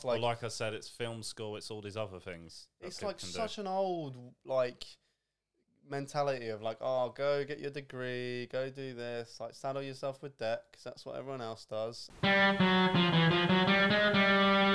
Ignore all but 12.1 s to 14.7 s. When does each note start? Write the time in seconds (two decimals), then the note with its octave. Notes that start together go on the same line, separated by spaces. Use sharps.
12.24 G3
12.60 F#3
12.95 F3
13.13 E3
13.31 F3
13.49 F#3
13.67 G3
13.90 G#3
14.14 G3